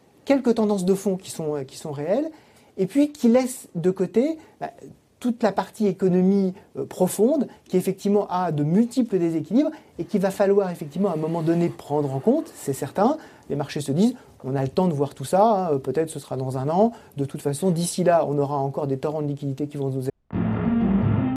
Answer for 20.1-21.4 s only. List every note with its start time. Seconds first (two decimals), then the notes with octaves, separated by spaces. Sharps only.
20.33 A1 F2 A2
20.53 E1
20.65 A#3
20.80 D#1 A#1 A#2 G3
21.02 D2 G#2 C3
21.17 C4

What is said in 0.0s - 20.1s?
quelques tendances de fond qui sont, qui sont réelles, et puis qui laissent de côté bah, toute la partie économie euh, profonde qui effectivement a de multiples déséquilibres et qu'il va falloir effectivement à un moment donné prendre en compte, c'est certain. Les marchés se disent, on a le temps de voir tout ça, hein, peut-être ce sera dans un an. De toute façon, d'ici là, on aura encore des torrents de liquidités qui vont nous